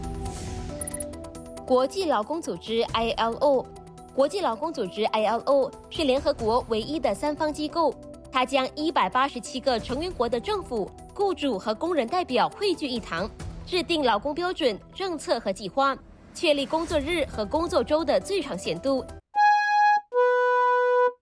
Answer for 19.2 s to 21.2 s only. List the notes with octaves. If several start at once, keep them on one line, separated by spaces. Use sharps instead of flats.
G#5
B4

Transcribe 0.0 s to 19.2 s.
国际劳工组织 ILO，国际劳工组织 ILO 是联合国唯一的三方机构，它将一百八十七个成员国的政府、雇主和工人代表汇聚一堂，制定劳工标准、政策和计划，确立工作日和工作周的最长限度，